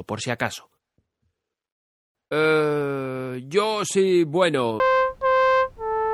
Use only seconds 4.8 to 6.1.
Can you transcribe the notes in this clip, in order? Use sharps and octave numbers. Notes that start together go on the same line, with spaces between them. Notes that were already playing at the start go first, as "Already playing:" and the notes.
Already playing: C5
C5
A4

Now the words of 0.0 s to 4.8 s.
por si acaso. Eh, yo sí, bueno,